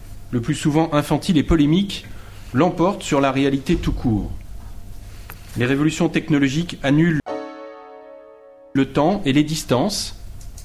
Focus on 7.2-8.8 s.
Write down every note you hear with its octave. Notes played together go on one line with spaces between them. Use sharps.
C#4 D#4 A4 C#5 D#5 F#5